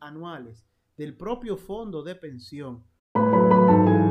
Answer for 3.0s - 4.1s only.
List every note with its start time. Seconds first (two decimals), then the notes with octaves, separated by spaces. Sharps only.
3.15 A2 B4 B5
3.33 F#3 B4 B5
3.50 F#3 B4 B5
3.68 G#2 A4 A5
3.85 E3 G#4 G#5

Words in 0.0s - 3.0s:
anuales del propio fondo de pensión